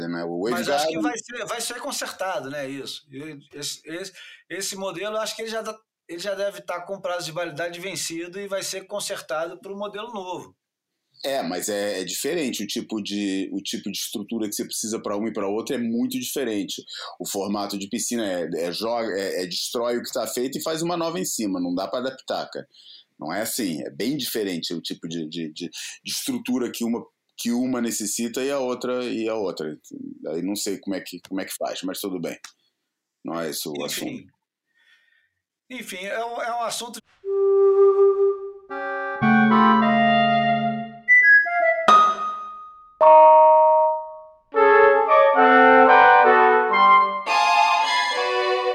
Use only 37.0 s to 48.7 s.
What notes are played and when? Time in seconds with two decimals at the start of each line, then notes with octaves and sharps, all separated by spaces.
37.25 G4
38.70 C#4 G4
39.22 C#3 A3 F#5 G5 C#6
39.51 F4 G4 A4 B5
39.82 D#5 F5
41.09 B6
41.23 G#6
41.46 F5
41.61 E5
41.88 D#6
43.01 D#5 A#5 C#6
44.55 C#4 G#4 A4
45.07 C#5 D#5 A5 C#6 D6
45.36 C4 A4 F#5
45.87 B4 D5 F#5 G5 A#5 C6
46.23 B3 F#4 A4
46.70 G3 C6
47.28 F5 G#5 A5 C6 D6 D#6
47.81 B5 G#6 A6 C7
48.13 F#4 B4 D5